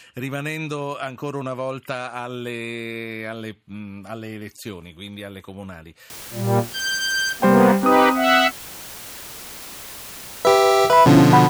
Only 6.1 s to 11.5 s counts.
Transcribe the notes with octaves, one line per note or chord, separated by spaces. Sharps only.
A#2 G3
G6
C3 G3 A#3 B3 C5 G5
C4 D#4 G4 B4 D#6
E5 F#5
G4 B4 E5
B4 E5 B5
B2 D3 F3 C#4 E4 F4
F#5 B5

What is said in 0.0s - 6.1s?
rimanendo ancora una volta alle, alle, mh, alle elezioni, quindi alle comunali,